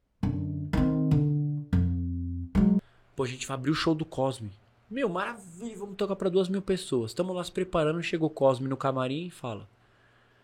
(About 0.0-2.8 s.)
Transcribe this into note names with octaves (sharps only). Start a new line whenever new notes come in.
F#2 D3
D#3 C4
D3
F2
F#3 G#3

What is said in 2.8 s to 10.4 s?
Pô, a gente vai abrir o show do Cosme. Meu, maravilha, vamos tocar pra duas mil pessoas. Estamos lá se preparando, chegou o Cosme no camarim e fala: